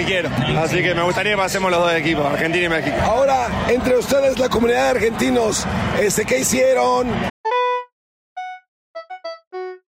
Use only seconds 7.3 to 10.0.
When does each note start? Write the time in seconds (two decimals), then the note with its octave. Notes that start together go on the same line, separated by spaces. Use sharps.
7.45 A4
7.51 B4
8.37 F#5
8.96 E5
9.10 F#5
9.25 E5
9.54 F#4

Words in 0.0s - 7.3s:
quiero. Así que me gustaría que pasemos los dos equipos, Argentina y México. Ahora, entre ustedes, la comunidad de argentinos, este, ¿qué hicieron?